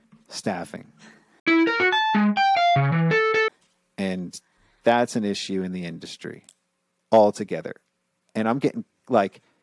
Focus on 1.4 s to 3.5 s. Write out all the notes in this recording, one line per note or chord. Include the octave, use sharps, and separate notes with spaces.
E4
A#4
F#4
A5
G#3
G5
F5
C#3
E3
A4
A4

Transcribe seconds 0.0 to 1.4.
staffing.